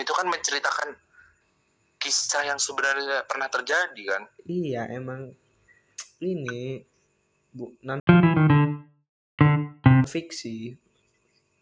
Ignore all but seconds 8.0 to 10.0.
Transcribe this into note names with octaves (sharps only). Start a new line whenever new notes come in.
F3
E3
D#3
D3
D3
C3